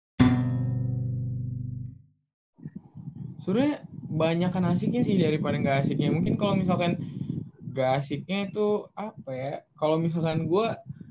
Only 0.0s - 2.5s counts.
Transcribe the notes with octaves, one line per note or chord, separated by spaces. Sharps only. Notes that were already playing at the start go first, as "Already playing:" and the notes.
G1 B2 B3 C4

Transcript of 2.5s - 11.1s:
sebenarnya banyak kan asiknya sih daripada nggak asiknya mungkin kalau misalkan nggak asiknya itu apa ya kalau misalkan gue